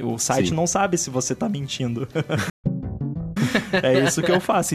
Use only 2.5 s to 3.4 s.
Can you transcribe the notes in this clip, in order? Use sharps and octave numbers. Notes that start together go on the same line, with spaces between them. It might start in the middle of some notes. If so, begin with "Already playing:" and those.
C3 D#3 F#3 C4
B1 F2 G#2
C#3 A#3 D4
D#1 A1 F#2 E3